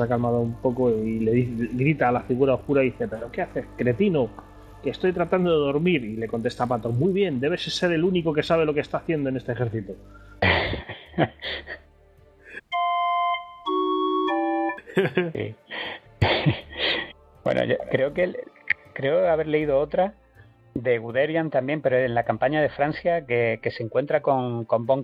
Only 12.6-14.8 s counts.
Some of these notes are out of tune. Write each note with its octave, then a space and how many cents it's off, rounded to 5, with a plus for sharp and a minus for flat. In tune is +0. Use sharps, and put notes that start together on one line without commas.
F5 +0 C6 -15
D#4 +0 F#4 +10 C#6 +0
E4 +0 D5 -5 G5 +20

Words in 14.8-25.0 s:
Bueno, yo creo que creo haber leído otra de Guderian también, pero en la campaña de Francia que, se encuentra con, con Von